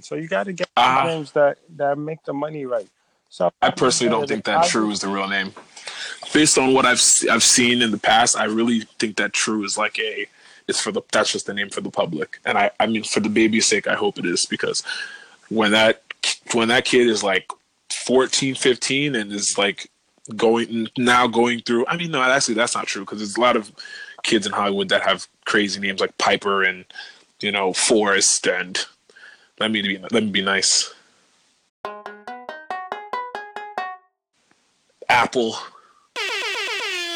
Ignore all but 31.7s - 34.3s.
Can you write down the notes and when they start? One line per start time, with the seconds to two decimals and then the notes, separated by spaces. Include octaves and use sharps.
31.85 G#3
32.06 G#3
32.27 B3
32.49 D#4
32.70 F#4
32.92 G#4
33.13 B4
33.35 G#4
33.56 G#4
33.78 F#4